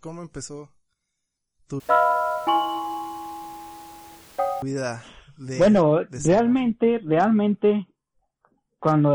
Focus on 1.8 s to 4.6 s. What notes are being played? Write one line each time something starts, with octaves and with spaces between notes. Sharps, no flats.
B4 D#5 F5 B5 E6 F6
E4 G#5 C6 C#6 F#7
C#5 F#5 G5 D#6